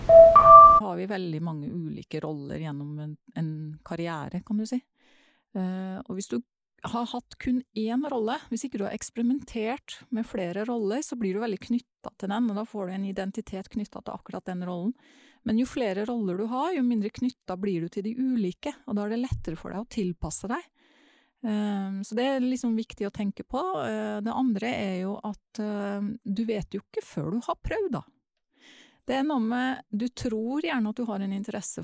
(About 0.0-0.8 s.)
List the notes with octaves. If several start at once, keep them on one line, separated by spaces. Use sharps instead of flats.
E5
D6